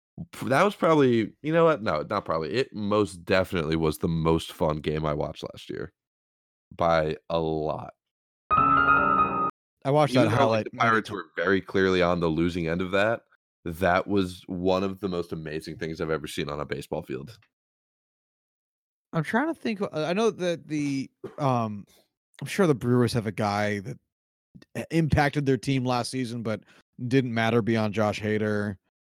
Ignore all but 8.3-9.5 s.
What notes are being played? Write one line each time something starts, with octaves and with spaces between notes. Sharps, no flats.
D#6
C#3 E6
F6
D#6
G3 E6
D#6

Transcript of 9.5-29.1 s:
I watched Even that like, highlight. the Pirates were very clearly on the losing end of that. That was one of the most amazing things I've ever seen on a baseball field. I'm trying to think. uh, I know that the um, I'm sure the Brewers have a guy that impacted their team last season, but didn't matter beyond Josh Hader.